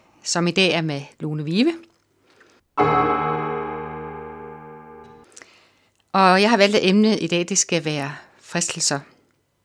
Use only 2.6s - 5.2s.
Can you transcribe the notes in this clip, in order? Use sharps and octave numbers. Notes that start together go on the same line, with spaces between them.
D#2 G#4 F#5 C#6 E6